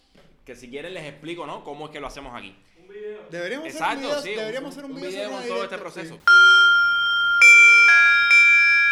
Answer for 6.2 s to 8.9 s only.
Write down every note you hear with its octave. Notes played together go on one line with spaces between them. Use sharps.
F6
D7
G#6
D7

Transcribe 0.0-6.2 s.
Que si quieren les explico, ¿no? Cómo es que lo hacemos aquí. Un video. Deberíamos hacer un video, sí. deberíamos hacer un video, sobre con todo directa, este proceso, sí.